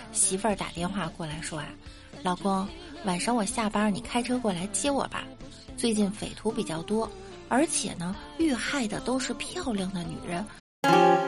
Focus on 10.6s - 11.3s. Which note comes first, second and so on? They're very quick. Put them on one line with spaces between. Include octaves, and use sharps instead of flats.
C#4 F3 G4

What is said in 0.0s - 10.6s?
媳妇儿打电话过来说啊：“老公，晚上我下班你开车过来接我吧。最近匪徒比较多，而且呢，遇害的都是漂亮的女人，